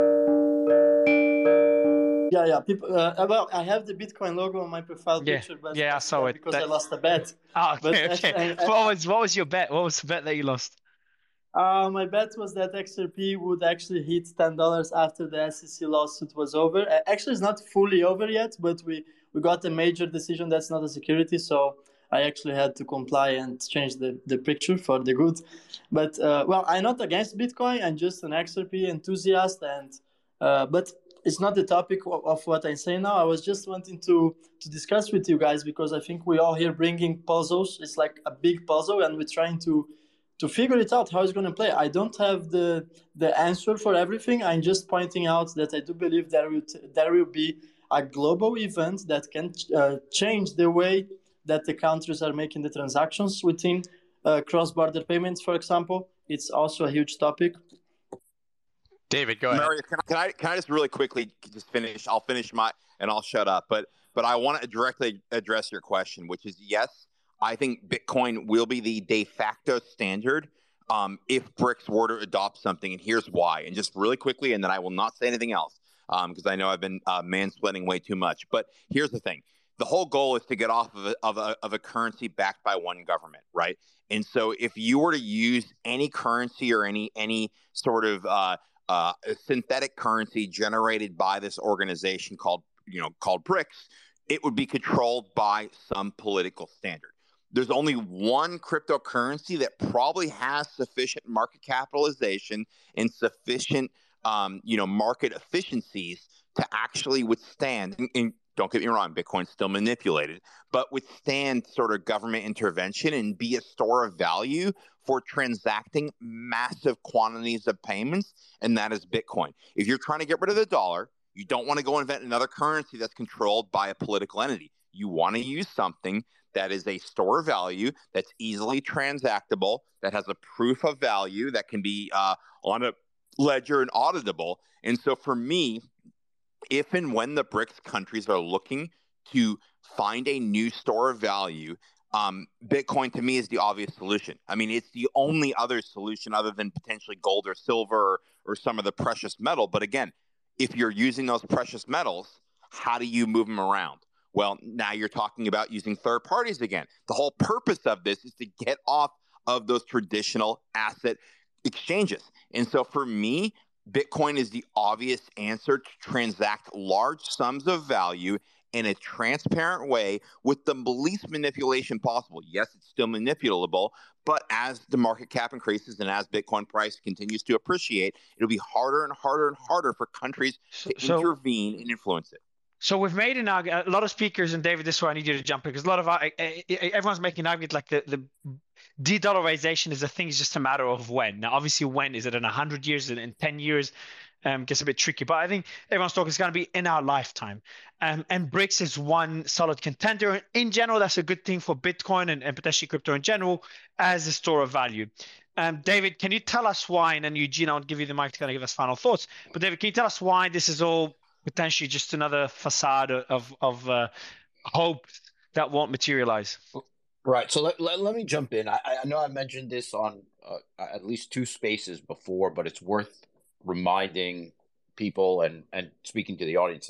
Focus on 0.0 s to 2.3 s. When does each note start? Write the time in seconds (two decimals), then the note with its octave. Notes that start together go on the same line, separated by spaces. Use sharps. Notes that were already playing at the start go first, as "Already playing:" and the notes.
Already playing: D4 A#4 D5
0.27 D4
0.67 A#4 D5
1.07 D4 D7
1.45 A#4 D5
1.85 D4